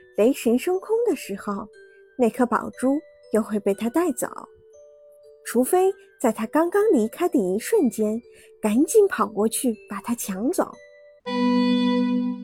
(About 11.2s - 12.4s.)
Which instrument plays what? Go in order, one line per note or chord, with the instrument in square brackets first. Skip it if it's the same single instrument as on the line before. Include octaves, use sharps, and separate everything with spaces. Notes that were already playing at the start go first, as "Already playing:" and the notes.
[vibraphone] G3 B3 [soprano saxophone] B4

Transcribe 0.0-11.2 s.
雷神升空的时候，那颗宝珠又会被他带走，除非在他刚刚离开的一瞬间，赶紧跑过去把它抢走。